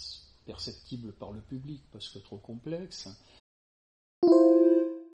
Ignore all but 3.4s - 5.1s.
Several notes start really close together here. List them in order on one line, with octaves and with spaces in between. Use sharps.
F4 E4 C5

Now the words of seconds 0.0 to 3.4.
perceptibles par le public parce que trop complexes.